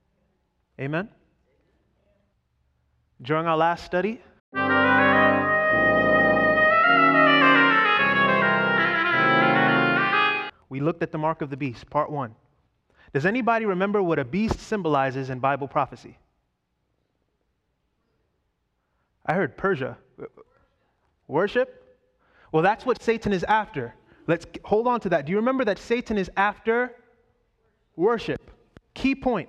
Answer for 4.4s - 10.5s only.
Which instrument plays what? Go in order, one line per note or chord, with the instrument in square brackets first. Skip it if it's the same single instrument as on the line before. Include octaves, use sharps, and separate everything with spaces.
[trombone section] G2 D3 G3 C4 [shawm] G4
[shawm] A#4
B4
C#5
D#5
D#5
[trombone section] A#1 A2 E3 G3 C4
[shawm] D#5
E5
[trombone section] D#3 F#3 A#3 C#4 [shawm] F5
[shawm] E5
D#5
D5
C5
A#4
A4
G#4
[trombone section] F2 C3 E3 G3 [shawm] C#5
[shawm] C#5
C5
A#4
E4
F4
E4
F4
[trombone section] C3 D#3 F#3 A3 C4 [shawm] E4
[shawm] F4
F#4
F4
G4
G#4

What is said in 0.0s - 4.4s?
Amen? During our last study,